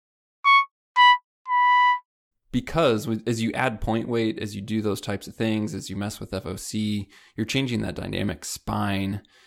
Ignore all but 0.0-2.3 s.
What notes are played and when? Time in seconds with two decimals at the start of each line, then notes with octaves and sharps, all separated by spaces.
0.45 C#6
0.97 B5
1.48 B5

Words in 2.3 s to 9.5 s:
because as you add point weight as you do those types of things as you mess with foc you're changing that dynamic spine